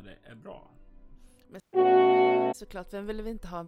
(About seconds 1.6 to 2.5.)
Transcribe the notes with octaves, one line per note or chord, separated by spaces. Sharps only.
B2 A3 C#4 F#4